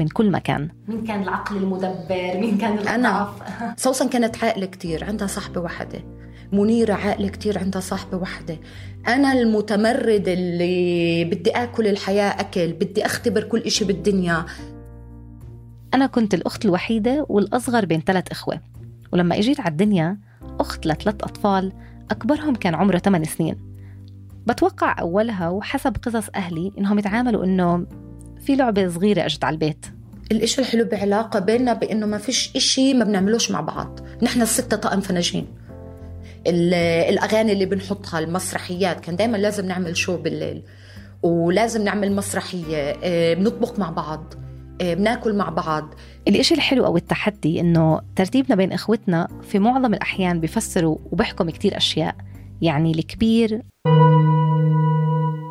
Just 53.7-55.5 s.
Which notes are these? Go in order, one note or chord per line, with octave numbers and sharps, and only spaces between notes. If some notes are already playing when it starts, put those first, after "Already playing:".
D#3 B4 B5